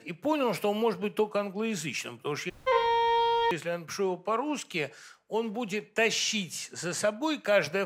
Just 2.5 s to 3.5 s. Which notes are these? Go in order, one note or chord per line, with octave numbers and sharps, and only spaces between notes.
C5
A#4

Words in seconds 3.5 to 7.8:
если я напишу его по-русски, он будет тащить за собой каждая